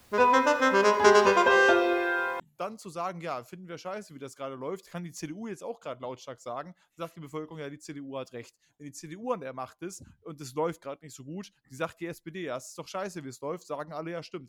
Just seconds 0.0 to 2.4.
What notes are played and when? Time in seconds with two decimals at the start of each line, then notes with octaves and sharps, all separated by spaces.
0.13 G#3
0.18 B3 B4
0.33 C4
0.46 D4
0.61 C4
0.73 G3
0.83 G#3
1.00 G#4
1.04 G#3 G4
1.14 G#3
1.25 G3 B4
1.36 F4
1.46 G4 C5
1.69 F4